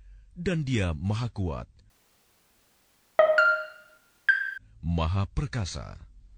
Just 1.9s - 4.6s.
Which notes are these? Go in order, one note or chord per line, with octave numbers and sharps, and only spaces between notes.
D#5
F6
G6